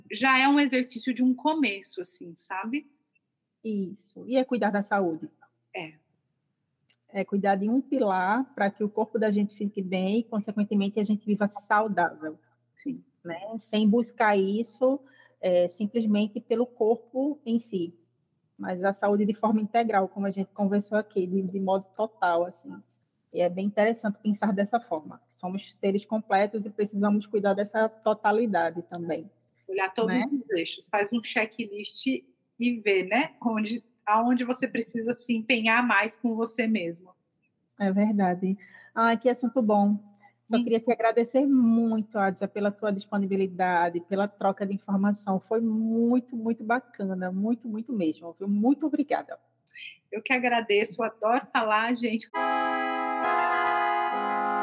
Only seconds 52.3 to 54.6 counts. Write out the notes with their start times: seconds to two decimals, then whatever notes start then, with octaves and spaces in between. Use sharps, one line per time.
52.34 C4 E4 G#4 G#5 B5
53.23 B3 F4 G#4 E5 G#5
53.38 F5 A5
53.52 G#5 B5
53.67 G#5 B5
54.11 G#3 C4 F4 G#4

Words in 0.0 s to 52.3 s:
já é um exercício de um começo, assim, sabe? Isso. E é cuidar da saúde. É. É cuidar de um pilar para que o corpo da gente fique bem e, consequentemente, a gente viva saudável. Sim. Né? Sem buscar isso é, simplesmente pelo corpo em si, mas a saúde de forma integral, como a gente conversou aqui, de, de modo total, assim. E é bem interessante pensar dessa forma. Somos seres completos e precisamos cuidar dessa totalidade também. Olhar todos né? os eixos, faz um checklist e ver, né, onde, aonde você precisa se empenhar mais com você mesmo. É verdade. Ah, que assunto bom. Só queria te agradecer muito, Adja, pela tua disponibilidade, pela troca de informação. Foi muito, muito bacana, muito, muito mesmo. Muito obrigada. Eu que agradeço, adoro falar, gente.